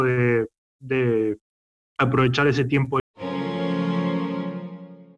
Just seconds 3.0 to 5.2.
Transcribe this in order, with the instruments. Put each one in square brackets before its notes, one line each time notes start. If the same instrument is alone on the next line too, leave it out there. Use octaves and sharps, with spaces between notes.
[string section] C#3 F3 F#3 A3 C#4 A#4